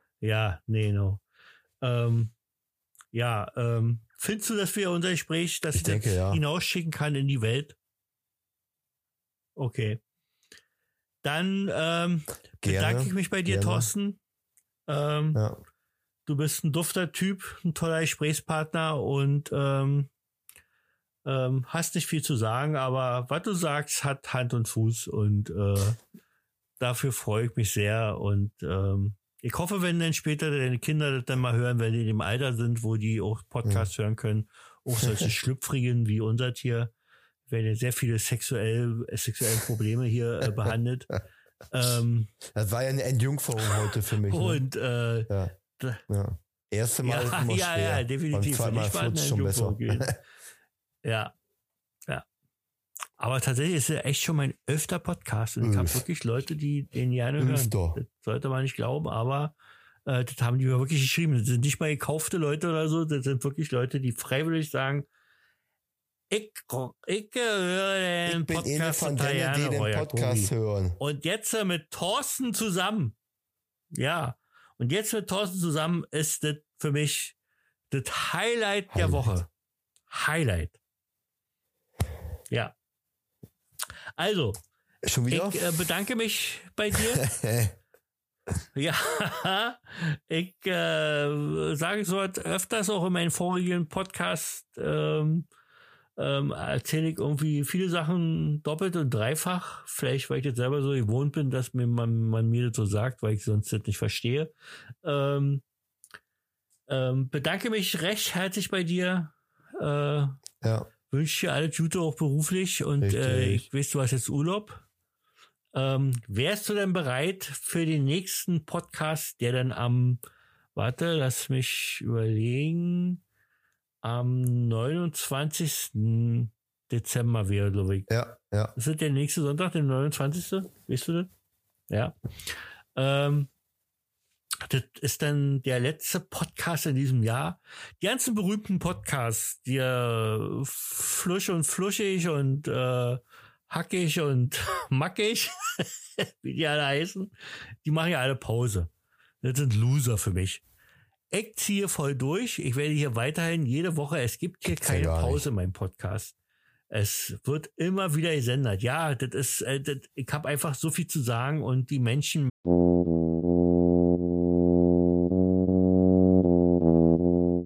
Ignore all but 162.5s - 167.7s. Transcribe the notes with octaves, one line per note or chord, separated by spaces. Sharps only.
F2
E2
F2
F2
F#2
F#2
F2
E2
F2